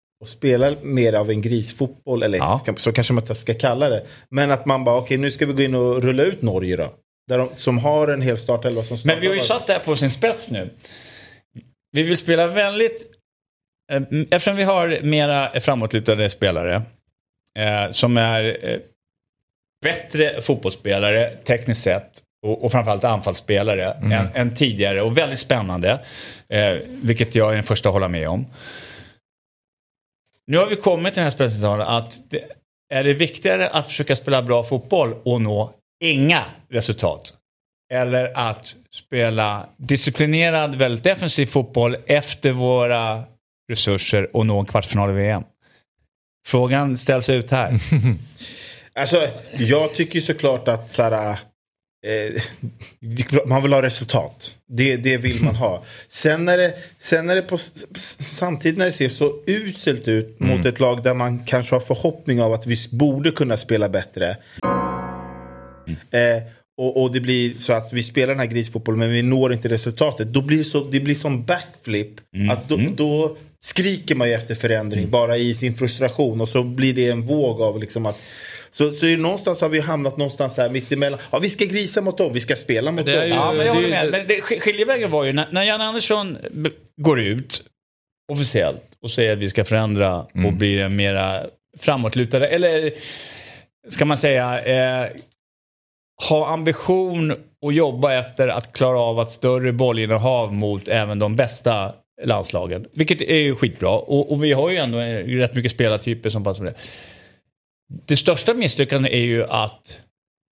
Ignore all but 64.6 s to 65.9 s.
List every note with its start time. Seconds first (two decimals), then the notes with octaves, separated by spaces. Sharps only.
64.63 C2 F#3 B3 C#5 C6 D#6